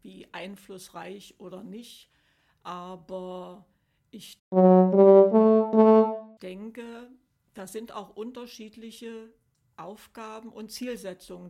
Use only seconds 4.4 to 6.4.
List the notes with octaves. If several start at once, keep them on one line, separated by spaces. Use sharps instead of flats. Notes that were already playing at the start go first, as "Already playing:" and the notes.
F#3
G3
A3
A3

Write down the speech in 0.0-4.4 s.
wie einflussreich oder nicht. Aber ich